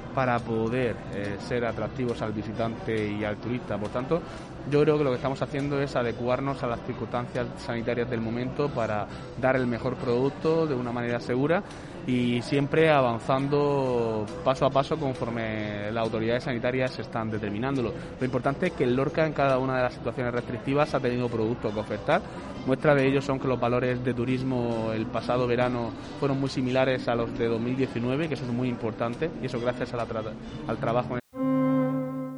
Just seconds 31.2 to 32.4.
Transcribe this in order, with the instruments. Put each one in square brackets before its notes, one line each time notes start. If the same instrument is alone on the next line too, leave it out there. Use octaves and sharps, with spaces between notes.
[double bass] D3 C4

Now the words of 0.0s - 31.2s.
para poder eh, ser atractivos al visitante y al turista. Por tanto, yo creo que lo que estamos haciendo es adecuarnos a las circunstancias sanitarias del momento para dar el mejor producto de una manera segura y siempre avanzando paso a paso conforme las autoridades sanitarias están determinándolo. Lo importante es que el Lorca en cada una de las situaciones restrictivas ha tenido producto que ofertar. Muestra de ello son que los valores de turismo el pasado verano fueron muy similares a los de 2019, que eso es muy importante y eso gracias al trabajo en